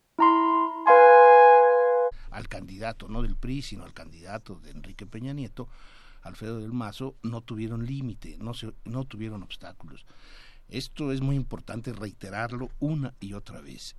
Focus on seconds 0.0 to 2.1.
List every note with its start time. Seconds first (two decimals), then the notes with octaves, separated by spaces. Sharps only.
0.19 E4 A#5 C6
0.87 B4 F5 G#5 C6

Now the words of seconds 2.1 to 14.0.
al candidato, no del PRI, sino al candidato de Enrique Peña Nieto, Alfredo del Mazo, no tuvieron límite, no, no tuvieron obstáculos. Esto es muy importante reiterarlo una y otra vez.